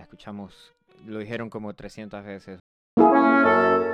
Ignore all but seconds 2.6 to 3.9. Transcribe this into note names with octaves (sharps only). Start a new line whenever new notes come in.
A#3 E4 G#4
C#4
F#2 A4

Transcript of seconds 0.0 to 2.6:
escuchamos, lo dijeron como 300 veces